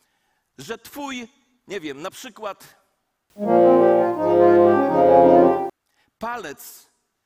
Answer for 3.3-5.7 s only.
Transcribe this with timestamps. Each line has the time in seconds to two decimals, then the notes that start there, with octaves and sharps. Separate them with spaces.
3.38 G#3
3.43 A#2 F3 A#3
3.62 C4
3.80 G4
3.97 F4
4.16 G#2 F3 D#4
4.39 F4
4.63 G4
4.76 C#4
4.88 F2 C#3 F3 D#4
5.06 C#4
5.23 D#4
5.33 F4
5.41 G4